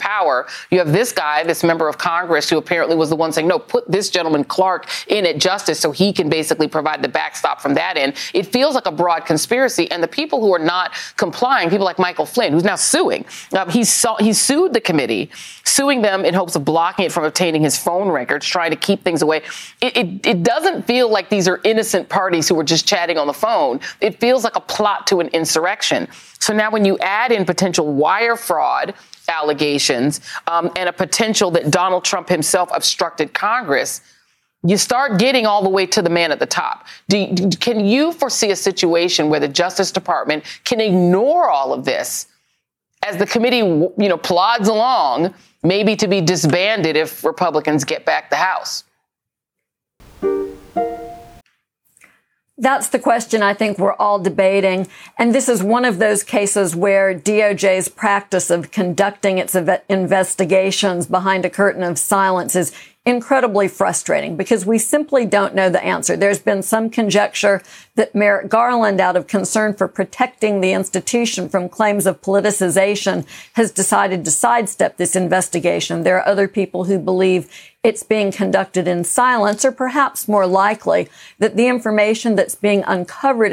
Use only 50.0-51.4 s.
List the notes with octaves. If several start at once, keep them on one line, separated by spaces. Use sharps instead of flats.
D4 G4 A#4
E4 A#4 F5